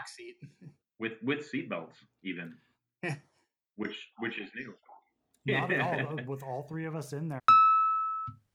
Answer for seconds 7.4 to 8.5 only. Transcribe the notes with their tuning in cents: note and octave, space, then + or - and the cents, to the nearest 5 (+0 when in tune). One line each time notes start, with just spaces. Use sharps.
E6 -20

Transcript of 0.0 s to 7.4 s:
seat with with seatbelts even, which which is new. Not at all. With all three of us in there.